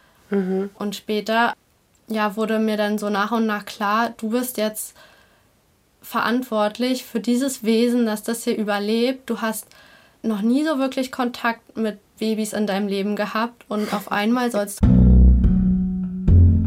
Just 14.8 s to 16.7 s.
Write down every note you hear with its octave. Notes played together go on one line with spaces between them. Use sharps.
B1 A3
F#3
F2 A3